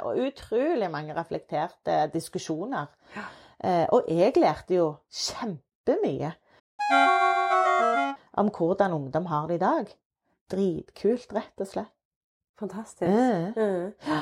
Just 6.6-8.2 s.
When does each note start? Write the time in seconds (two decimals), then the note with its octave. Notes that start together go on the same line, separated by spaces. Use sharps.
6.80 G#5
6.90 C#4 F5 G5
7.06 F#4
7.21 F#4
7.35 F#4
7.50 F#4 E5 F#5
7.65 F#4 D#5 F5
7.79 A#3 E5
7.92 C#4 F5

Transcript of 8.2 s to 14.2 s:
om hvordan ungdom har det i dag. Dritkult, rett og slett. Fantastisk. Mm. Mm.